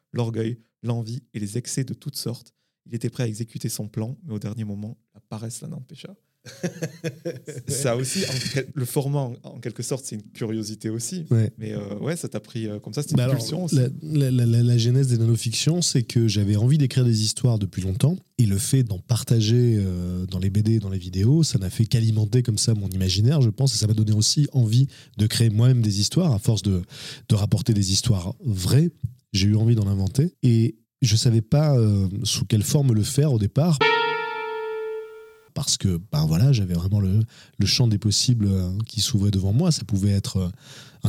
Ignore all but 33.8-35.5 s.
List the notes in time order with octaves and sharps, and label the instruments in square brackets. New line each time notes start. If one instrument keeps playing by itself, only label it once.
[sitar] A4 A#4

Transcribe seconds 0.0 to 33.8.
l'orgueil, l'envie et les excès de toutes sortes. Il était prêt à exécuter son plan, mais au dernier moment, la paresse l'en empêcha. ça aussi, le format en, quelque sorte, c'est une curiosité aussi. Mais euh, ouais, ça t'a pris euh, comme ça, c'était une bah pulsion aussi. La, la, genèse des nanofictions, c'est que j'avais envie d'écrire des histoires depuis longtemps. Et le fait d'en partager euh, dans les BD, dans les vidéos, ça n'a fait qu'alimenter comme ça mon imaginaire, je pense. Et ça m'a donné aussi envie de créer moi-même des histoires, à force de, de rapporter des histoires vraies. J'ai eu envie d'en inventer. Et je savais pas euh, sous quelle forme le faire au départ